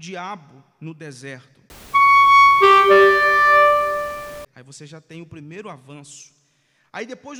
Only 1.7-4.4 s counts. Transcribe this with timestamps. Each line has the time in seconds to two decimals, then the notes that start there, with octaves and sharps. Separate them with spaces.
1.95 C#6
2.62 G4
2.90 D5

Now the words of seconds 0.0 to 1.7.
diabo no deserto.